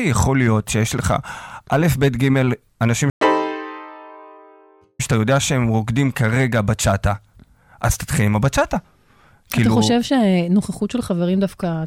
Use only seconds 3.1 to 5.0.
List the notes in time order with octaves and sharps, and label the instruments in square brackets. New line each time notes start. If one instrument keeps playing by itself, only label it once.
[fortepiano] D#4 G4 A4 C5 B5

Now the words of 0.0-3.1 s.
יכול להיות שיש לך א', ב', ג', אנשים